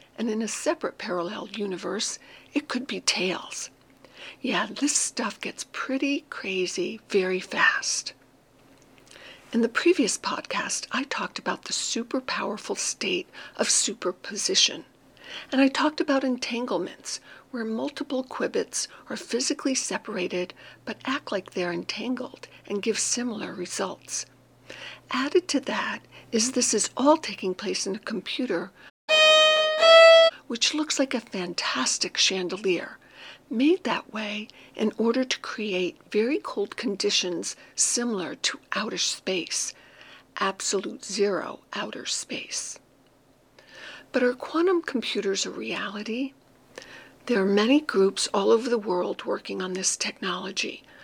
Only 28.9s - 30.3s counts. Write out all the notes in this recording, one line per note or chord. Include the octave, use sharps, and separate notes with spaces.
D#5
E5